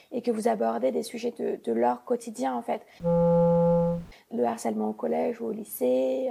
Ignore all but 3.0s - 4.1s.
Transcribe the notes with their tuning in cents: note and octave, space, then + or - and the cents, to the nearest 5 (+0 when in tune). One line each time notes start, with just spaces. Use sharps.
F3 -45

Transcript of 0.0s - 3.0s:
et que vous abordez des sujets de, leur quotidien en fait,